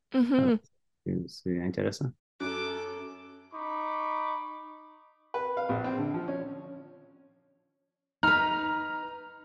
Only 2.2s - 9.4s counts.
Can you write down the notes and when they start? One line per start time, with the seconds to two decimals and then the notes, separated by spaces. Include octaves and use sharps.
2.40 F#2 C#4 F#4 A4 D6
3.54 D#4 B5 C#6 D6
5.34 B4
5.57 F5
5.69 A#1
5.84 C4
5.98 D3
6.14 F3
6.28 C#4
8.23 D#4 B4 A#5 F6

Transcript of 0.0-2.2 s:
Mm-hmm. C'est intéressant.